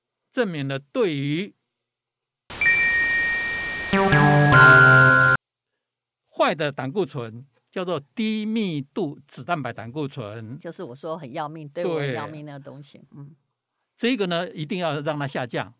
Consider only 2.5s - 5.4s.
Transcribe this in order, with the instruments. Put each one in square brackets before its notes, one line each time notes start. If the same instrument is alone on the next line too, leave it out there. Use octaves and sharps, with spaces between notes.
[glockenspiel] A#6 D7
[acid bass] G3
[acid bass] D3 [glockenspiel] G#6
[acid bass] C3 [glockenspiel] C6 F6 F#6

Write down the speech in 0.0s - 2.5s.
证明了对于